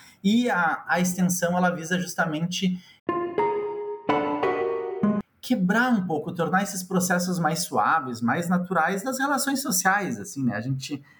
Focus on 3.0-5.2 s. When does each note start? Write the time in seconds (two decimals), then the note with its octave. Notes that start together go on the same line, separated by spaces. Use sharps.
3.09 F4
3.38 G#4 A#5
4.09 D4 A4 F5 F#5 A5 B5
4.43 F#4 G4 A#4 D#5 E5 F#5
5.03 G#3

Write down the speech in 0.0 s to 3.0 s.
e a, a extensão, ela visa justamente